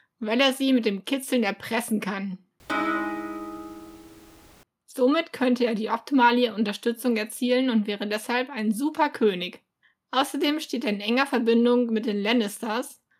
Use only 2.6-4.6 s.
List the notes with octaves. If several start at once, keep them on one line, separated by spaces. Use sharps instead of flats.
G#3 D#4 E4